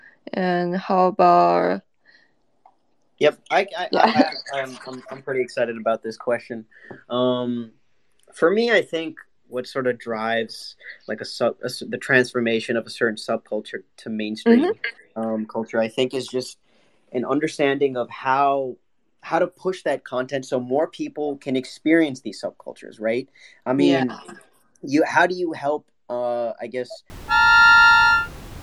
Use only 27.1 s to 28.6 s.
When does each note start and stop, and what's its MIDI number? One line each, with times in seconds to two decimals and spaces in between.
27.31 28.20 81
27.31 28.20 82
27.31 28.20 89